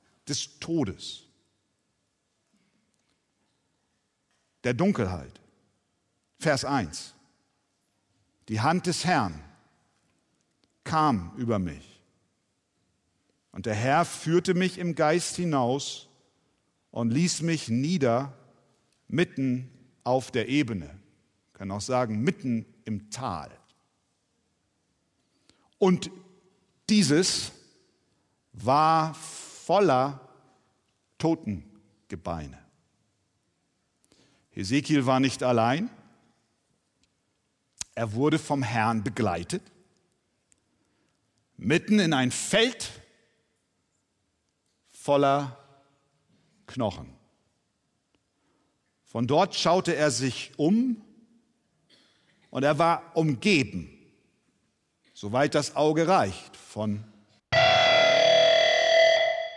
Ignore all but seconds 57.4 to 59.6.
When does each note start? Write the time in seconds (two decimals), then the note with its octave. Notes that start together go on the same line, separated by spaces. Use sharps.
57.53 E5 F5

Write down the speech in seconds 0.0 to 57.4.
des Todes, der Dunkelheit. Vers 1. Die Hand des Herrn kam über mich. Und der Herr führte mich im Geist hinaus und ließ mich nieder mitten auf der Ebene. Ich kann auch sagen, mitten im Tal. Und dieses war voller Totengebeine. Hesekiel war nicht allein. Er wurde vom Herrn begleitet, mitten in ein Feld voller Knochen. Von dort schaute er sich um und er war umgeben, soweit das Auge reicht, von